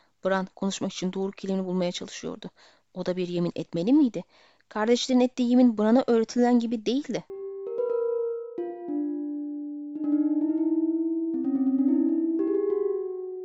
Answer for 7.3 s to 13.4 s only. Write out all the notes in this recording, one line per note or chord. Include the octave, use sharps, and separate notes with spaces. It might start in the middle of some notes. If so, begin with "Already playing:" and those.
Already playing: G4
A#4
B4
A#4
F4
D4
D#4
D4
D#4
E4
D#4
E4
C4
C#4
C4
C#4
D4
E4
D#4
E4
G4
G#4
G4
F#4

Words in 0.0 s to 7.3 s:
Bran konuşmak için doğru kelimeni bulmaya çalışıyordu. O da bir yemin etmeli miydi? Kardeşlerin ettiği yemin Bran'a öğretilen gibi değildi.